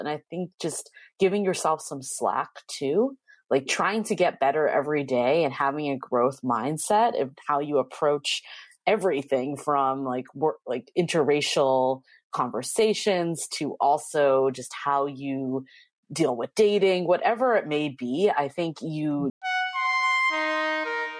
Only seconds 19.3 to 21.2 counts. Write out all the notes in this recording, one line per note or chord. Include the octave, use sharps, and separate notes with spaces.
F#5
C6
D#4
A#4